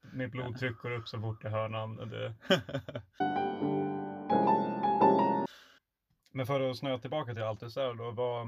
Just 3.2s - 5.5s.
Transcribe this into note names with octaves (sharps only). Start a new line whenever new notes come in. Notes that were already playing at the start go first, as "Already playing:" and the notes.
Already playing: G2 D3 G3 F#5
G5
G2 D3 G3
C2 C3 F3 G#3 C#4 G#5
A5
G#5
C2 C3 F3 G#3 C#4 A5
A#5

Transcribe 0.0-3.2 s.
mitt blodtryck går upp så fort jag hör namnet. Det...